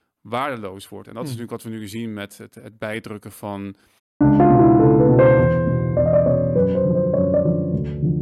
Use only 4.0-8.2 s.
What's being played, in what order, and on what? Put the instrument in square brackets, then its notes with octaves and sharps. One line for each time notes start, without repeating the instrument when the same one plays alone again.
[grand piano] C#2 D4
F4
B2
E4
C#2 A4
B4
B2
C5
E2
B2
E2 D5
D#5
D5
B2 C#5
F#2 B4
C5
D3 F3
C5
F#2 C#5
D5
D3 F3
D2
D3 F3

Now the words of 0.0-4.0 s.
waardeloos wordt. En dat is Hmm. natuurlijk wat we nu zien met het, het bijdrukken van